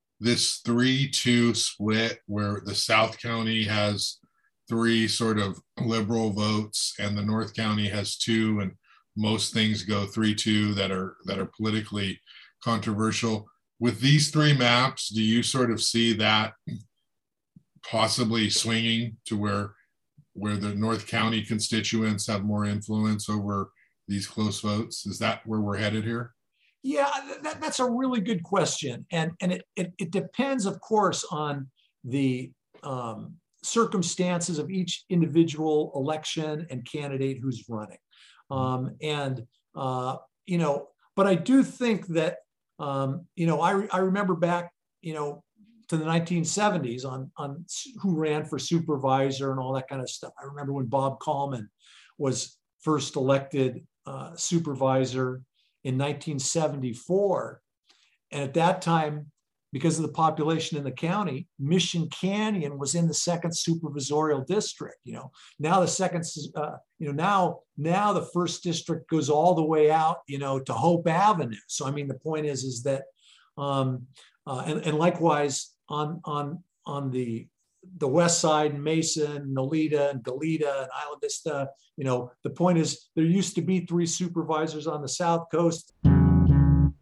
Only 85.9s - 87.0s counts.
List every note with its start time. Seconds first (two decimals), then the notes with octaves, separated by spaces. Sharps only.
86.05 E2 C#3 F#3
86.47 D2 C#3 E3